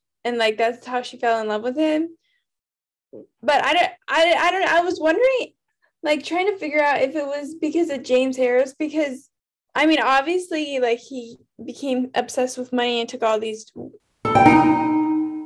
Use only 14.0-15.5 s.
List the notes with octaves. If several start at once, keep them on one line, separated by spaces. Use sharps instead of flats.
A4
G5
D#4
D#4